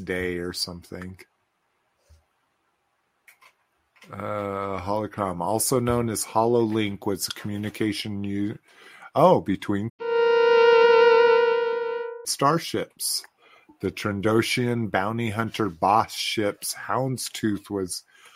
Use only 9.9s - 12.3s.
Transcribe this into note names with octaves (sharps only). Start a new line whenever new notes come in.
A#4 B4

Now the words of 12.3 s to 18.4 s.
starships. The Trandoshan bounty hunter Bossk's ship Houndstooth was